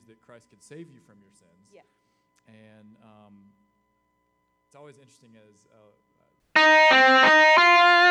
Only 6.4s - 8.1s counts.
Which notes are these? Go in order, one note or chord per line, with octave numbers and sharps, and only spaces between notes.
D#4
C4
D#4
F4